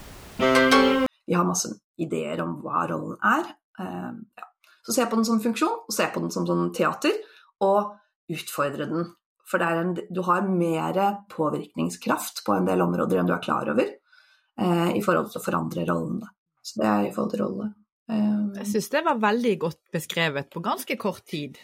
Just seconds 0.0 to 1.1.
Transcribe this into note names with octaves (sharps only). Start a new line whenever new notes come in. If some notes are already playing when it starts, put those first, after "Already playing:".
C3 C4
G4 C5
G3 C#4 A4 C5 C6 C#6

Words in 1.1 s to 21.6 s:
vi har masse ideer om hva rollen er. Um, ja. Så se på den som funksjon, og se på den som sånn teater, og utfordre den. For en, du har mer påvirkningskraft på en del områder enn du er klar over, eh, i forhold til å forandre rollen. Så det er i forhold til rolle. Um, jeg syns det var veldig godt beskrevet på ganske kort tid.